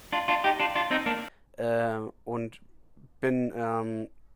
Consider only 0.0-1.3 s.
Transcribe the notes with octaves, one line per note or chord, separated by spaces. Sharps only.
D4 F4
D4 F4
D#4 G4
D4 F4
D4 F4
C4 D#4
A#3 D4